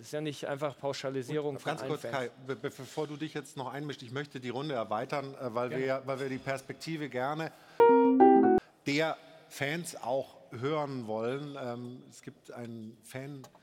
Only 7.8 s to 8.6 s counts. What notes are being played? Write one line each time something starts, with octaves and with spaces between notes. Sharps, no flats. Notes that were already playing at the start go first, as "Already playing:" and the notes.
Already playing: A#4
C4
C4
E4 G4
A3
F#4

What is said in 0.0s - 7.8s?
Es ist ja nicht einfach Pauschalisierung Und, von Ganz kurz, Kai, be bevor du dich jetzt noch einmischst, ich möchte die Runde erweitern, äh, weil, wir, weil wir die Perspektive gerne